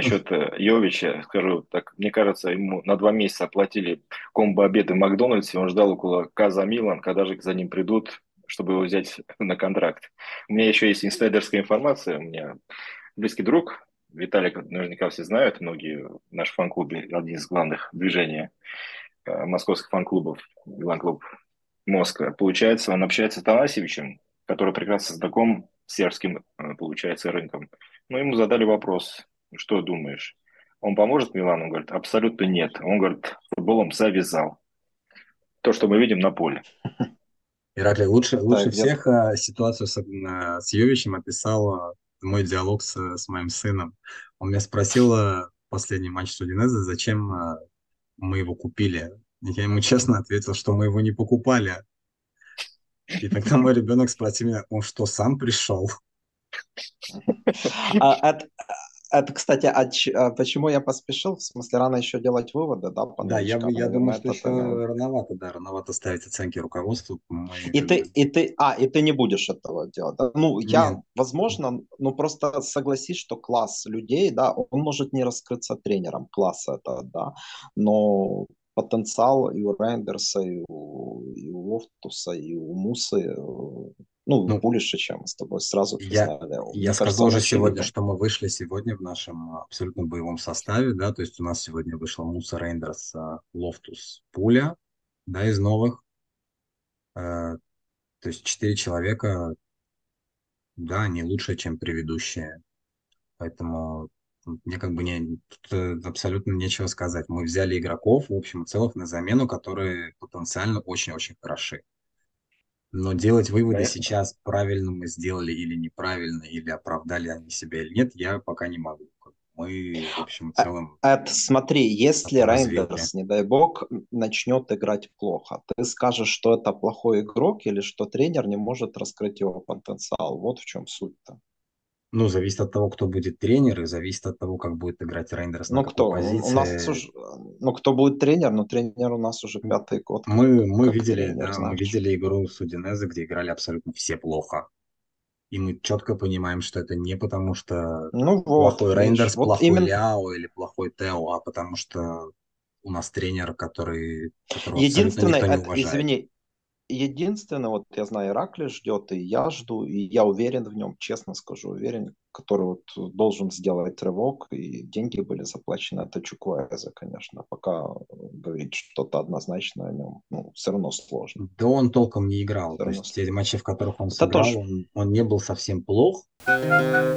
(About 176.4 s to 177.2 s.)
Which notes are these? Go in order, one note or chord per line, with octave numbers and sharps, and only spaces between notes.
C3 F#5
D#3
F5
C3
D#3 F#5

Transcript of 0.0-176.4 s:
насчет э, Йовича. Скажу так, мне кажется, ему на два месяца оплатили комбо-обеды в Макдональдсе, он ждал около Каза Милан, когда же за ним придут, чтобы его взять на контракт. У меня еще есть инсайдерская информация. У меня близкий друг, Виталик наверняка все знают, многие в нашем фан-клубе, один из главных движения. э, московских фан-клубов, фан-клуб Москва. Получается, он общается с Танасевичем, который прекрасно знаком с сербским, э, получается, рынком. Но ему задали вопрос, что думаешь? Он поможет Милану? Он говорит, абсолютно нет. Он говорит, футболом завязал. То, что мы видим на поле. Ираклий, лучше, лучше всех я... ситуацию с, с Йовичем описал мой диалог с, с моим сыном. Он меня спросил в последний матч с Удинезе, зачем мы его купили. Я ему честно ответил, что мы его не покупали. И тогда мой ребенок спросил меня, он что, сам пришел? А, это, это, кстати, а, а почему я поспешил? В смысле, рано еще делать выводы, да? Да, я, я думаю, что еще это... рановато, да, рановато ставить оценки руководству. И ты, и ты, а, и ты не будешь этого делать. Да? Ну, я, Нет. возможно, ну просто согласись, что класс людей, да, он может не раскрыться тренером класса, это, да, но потенциал и у Рейндерса, и у, и у Лофтуса, и у Мусы, э, ну, ну больше, чем мы с тобой сразу я, признали. Я сказал уже сегодня, что мы вышли сегодня в нашем абсолютно боевом составе, да, то есть у нас сегодня вышла Муса Рейндерс, Лофтус, Пуля, да, из новых. Э, то есть четыре человека, да, не лучше, чем предыдущие. Поэтому мне как бы не, тут э, абсолютно нечего сказать. Мы взяли игроков, в общем и целом, на замену, которые потенциально очень-очень хороши. Но делать выводы Понятно. сейчас, правильно мы сделали или неправильно, или оправдали они себя или нет, я пока не могу. Мы, в общем и а, целом... Это, смотри, если Рейндерс, не дай бог, начнет играть плохо, ты скажешь, что это плохой игрок или что тренер не может раскрыть его потенциал. Вот в чем суть-то. Ну, зависит от того, кто будет тренер, и зависит от того, как будет играть Рейндерс ну, на кто? позиции. У нас уже, ну, кто будет тренер, но тренер у нас уже пятый год. Мы, мы видели, тренер, да, мы видели игру с Удинезе, где играли абсолютно все плохо. И мы четко понимаем, что это не потому, что ну, вот, плохой Рейндерс, вот плохой именно... Ляо или плохой Тео, а потому что у нас тренер, который, Единственное, не уважает. Это, извини, единственное, вот я знаю, Иракли ждет, и я жду, и я уверен в нем, честно скажу, уверен, который вот должен сделать рывок, и деньги были заплачены, это Чуквайза, конечно. Пока говорить что-то однозначно о нем, ну, все равно сложно. Да он толком не играл. То есть те матчи, в которых он сыграл, тоже... он, он не был совсем плох.